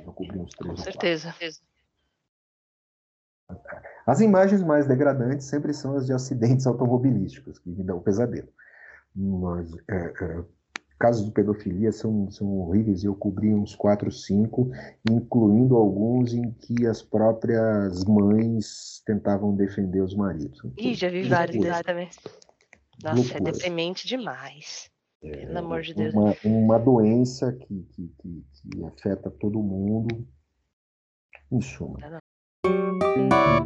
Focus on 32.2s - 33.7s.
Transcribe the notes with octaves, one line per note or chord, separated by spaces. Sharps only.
F#3 G3 C#6
G4 D#5 D6
C3 G3
E4 C#5 D5 F#5
D2 A#2